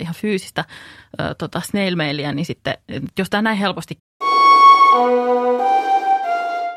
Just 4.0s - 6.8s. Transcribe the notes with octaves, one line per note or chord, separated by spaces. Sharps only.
C#6
B3
G5
F5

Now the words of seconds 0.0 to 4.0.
ihan fyysistä ö, tota snail mailia, niin sitten jos tämä näin helposti